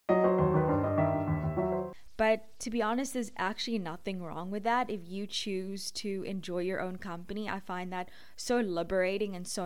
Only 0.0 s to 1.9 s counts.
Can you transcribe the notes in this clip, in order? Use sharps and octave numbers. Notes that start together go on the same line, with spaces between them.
F#3 D#5
F#3 C5
D#2 C5
D#3 B4
G2 C5
G2 D#5
D#3 E5
G2
D#2
D#2
F#3 E5
C5